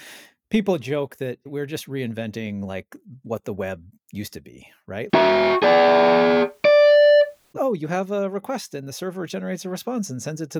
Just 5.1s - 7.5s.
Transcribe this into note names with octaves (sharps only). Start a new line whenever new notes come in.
F#4 E5
G#4 D5
D5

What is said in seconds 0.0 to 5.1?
people joke that we're just reinventing like what the web used to be, right?